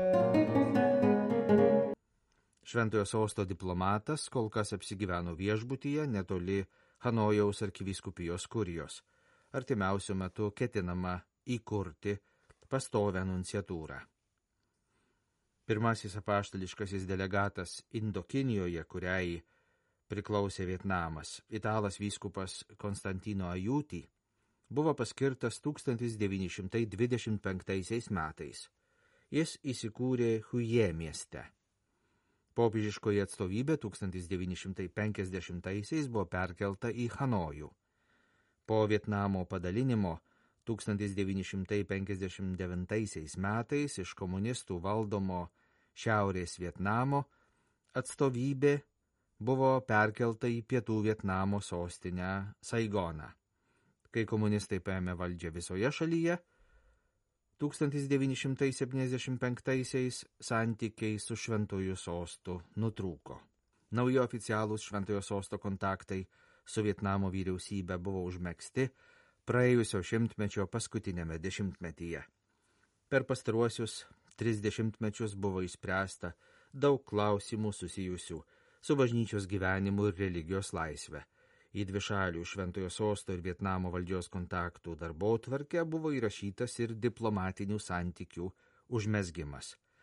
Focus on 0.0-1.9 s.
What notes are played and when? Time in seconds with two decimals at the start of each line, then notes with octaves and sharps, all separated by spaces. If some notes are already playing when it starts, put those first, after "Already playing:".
Already playing: F#3
0.13 F4
0.20 A#2
0.34 D#4
0.47 A#2
0.55 C#4
0.74 C#3 B3
1.02 G#3 B3
1.30 C#3 A#3
1.49 G#3
1.58 C#3 A#3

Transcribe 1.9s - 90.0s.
Šventojo sosto diplomatas kol kas apsigyveno viešbutyje netoli Hanojaus arkivyskupijos kurijos. Artimiausiu metu ketinama įkurti pastovę nunciatūrą. Pirmasis apaštališkasis delegatas Indokinijoje, kuriai priklausė Vietnamas, italas vyskupas Konstantino Ajūtį, buvo paskirtas 1925 metais. Jis įsikūrė Huje mieste. Popiežiškoji atstovybė 1950-aisiais buvo perkelta į Hanojų. Po Vietnamo padalinimo 1959 metais iš komunistų valdomo Šiaurės Vietnamo atstovybė buvo perkelta į Pietų Vietnamo sostinę Saigoną. Kai komunistai paėmė valdžią visoje šalyje, 1975-aisiais santykiai su Šventojų sostu nutrūko. Nauji oficialūs Šventojo sosto kontaktai su Vietnamo vyriausybė buvo užmėgsti praėjusio šimtmečio paskutinėme dešimtmetyje. Per pastaruosius tris dešimtmečius buvo įspręsta daug klausimų susijusių su bažnyčios gyvenimu ir religijos laisvė į dvišalių Šventojo sosto ir Vietnamo valdžios kontaktų darbo tvarkę buvo įrašytas ir diplomatinių santykių užmesgimas.